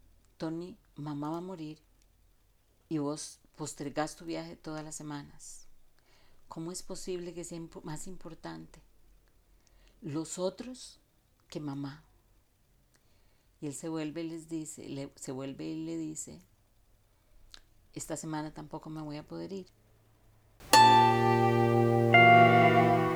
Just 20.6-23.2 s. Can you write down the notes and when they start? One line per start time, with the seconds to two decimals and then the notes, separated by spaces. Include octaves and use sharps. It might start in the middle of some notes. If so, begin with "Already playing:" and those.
20.73 A#2 G4 A5
22.14 E3 F#4 G4 F5